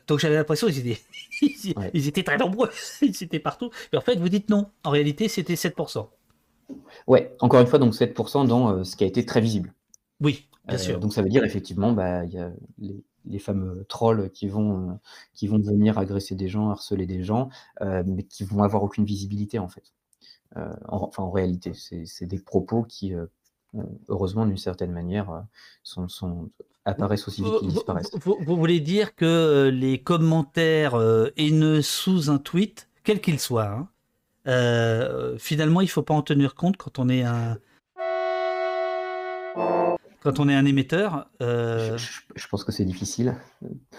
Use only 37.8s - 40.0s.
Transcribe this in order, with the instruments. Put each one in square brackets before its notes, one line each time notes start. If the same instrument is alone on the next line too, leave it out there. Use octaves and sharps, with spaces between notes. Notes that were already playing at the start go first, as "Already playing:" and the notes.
[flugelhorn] F#4 [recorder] E5
[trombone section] F#2 A2 F3 [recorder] A5